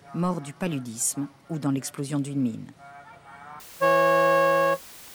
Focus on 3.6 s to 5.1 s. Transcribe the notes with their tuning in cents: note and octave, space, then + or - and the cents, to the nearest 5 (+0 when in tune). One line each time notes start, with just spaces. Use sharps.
E3 +10 C#5 -20